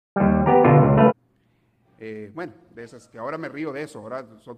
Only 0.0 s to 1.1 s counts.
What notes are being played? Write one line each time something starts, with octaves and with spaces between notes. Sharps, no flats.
D#2 G3
B3 G4 A#5
B2 D3 F4
C#2
A3 B4 F5